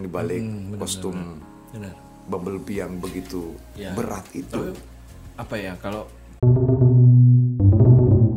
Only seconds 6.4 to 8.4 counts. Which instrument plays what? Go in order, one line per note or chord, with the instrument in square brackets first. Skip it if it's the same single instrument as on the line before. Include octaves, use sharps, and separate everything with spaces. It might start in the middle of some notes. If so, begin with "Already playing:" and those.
[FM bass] B2
C3
C3
B2
G2
A2
C3
B2
B2
G2
A2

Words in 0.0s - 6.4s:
di balik kostum benar Bumblebee yang begitu Ya. berat itu. Tapi, apa ya kalau